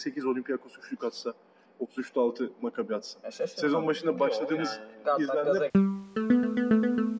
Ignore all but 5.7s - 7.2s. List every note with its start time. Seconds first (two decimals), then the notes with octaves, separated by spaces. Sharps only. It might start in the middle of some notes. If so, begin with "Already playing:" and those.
5.75 G3
6.16 A3
6.30 B3
6.43 A3
6.57 B3
6.71 A3
6.83 B3
6.98 A3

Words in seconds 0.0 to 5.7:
8 Olympiakos üçlük atsa, 33'te 6 Maccabi atsa. Sezon başında başladığımız izlenme